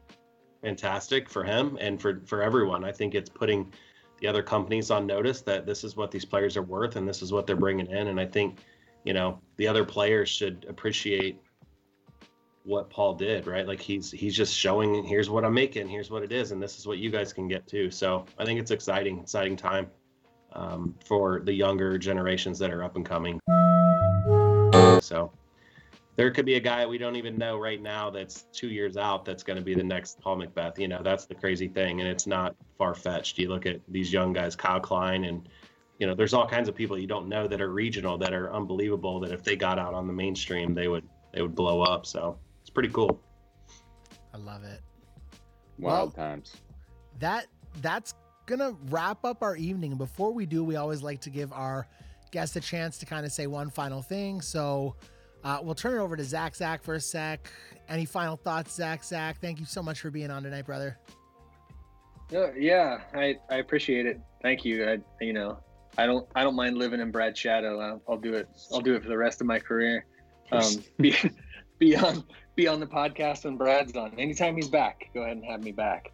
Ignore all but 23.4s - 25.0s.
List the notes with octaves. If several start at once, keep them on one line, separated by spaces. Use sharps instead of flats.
F3 E5
G2
G#2 G#4
F#2 A2 G5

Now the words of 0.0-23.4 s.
fantastic for him and for for everyone. I think it's putting the other companies on notice that this is what these players are worth and this is what they're bringing in. And I think, you know, the other players should appreciate what Paul did, right? Like he's he's just showing here's what I'm making, here's what it is, and this is what you guys can get too. So I think it's exciting, exciting time um, for the younger generations that are up and coming.